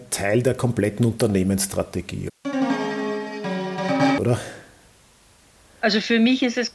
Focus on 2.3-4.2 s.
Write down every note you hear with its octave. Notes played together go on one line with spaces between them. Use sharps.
C#4
C4
A#3
G#3
F#3
F#3
C3
C3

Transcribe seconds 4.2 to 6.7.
oder? Also für mich ist es